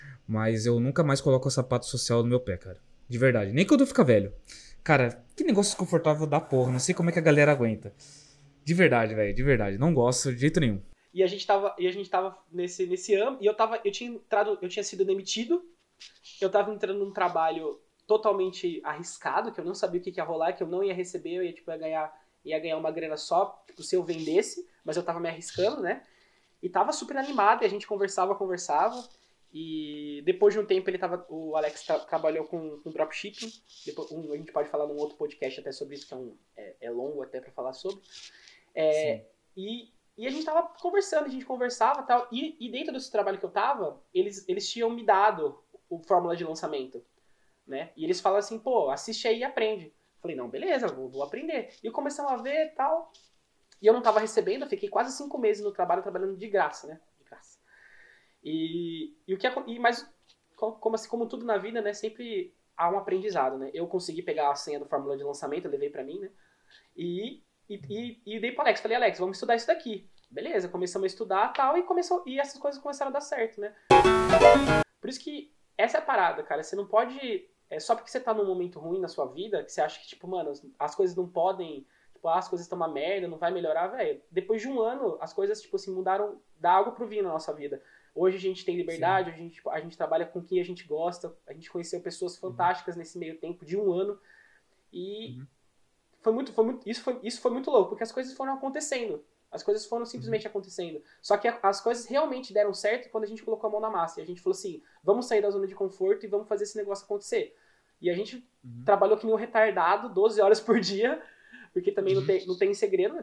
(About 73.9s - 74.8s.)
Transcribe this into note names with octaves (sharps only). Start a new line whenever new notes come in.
E4 F#4 G4 A#4 C5 G#5
A3 F#4
F#3 G4 A#4 E5
A4 B4 C#5 D5 F5
C#4
B2 D#3 G#3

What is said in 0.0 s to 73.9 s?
Mas eu nunca mais coloco sapato social no meu pé, cara. De verdade. Nem quando eu ficar velho. Cara, que negócio desconfortável da porra. Não sei como é que a galera aguenta. De verdade, velho. De verdade. Não gosto de jeito nenhum. E a gente tava, e a gente tava nesse, nesse ano, e eu tava, eu tinha entrado, eu tinha sido demitido, eu tava entrando num trabalho totalmente arriscado, que eu não sabia o que, que ia rolar, que eu não ia receber, eu ia, tipo, ia ganhar, ia ganhar uma grana só, tipo, se eu vendesse, mas eu tava me arriscando, né? E tava super animado, e a gente conversava, conversava, e depois de um tempo ele tava, o Alex tra- trabalhou com, com dropshipping, depois, um, a gente pode falar num outro podcast até sobre isso, que é, um, é, é longo até pra falar sobre. É, e, e a gente tava conversando, a gente conversava e tal. E, dentro desse trabalho que eu tava, eles, eles tinham me dado o fórmula de lançamento. Né? E eles falam assim, pô, assiste aí e aprende. Falei, não, beleza, vou, vou aprender. E começamos a ver e tal. E eu não tava recebendo, eu fiquei quase cinco meses no trabalho trabalhando de graça, né? De graça. E, e o que e, mas como assim, como tudo na vida, né, sempre há um aprendizado, né? Eu consegui pegar a senha do fórmula de lançamento, eu levei para mim, né? E, e, e, e dei pro Alex, falei, Alex, vamos estudar isso daqui. Beleza, começamos a estudar tal, e começou e essas coisas começaram a dar certo, né?